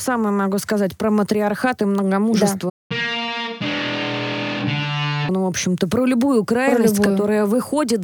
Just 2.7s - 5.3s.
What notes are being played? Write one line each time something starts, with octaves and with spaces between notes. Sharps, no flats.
A#3
G#3 D4
D3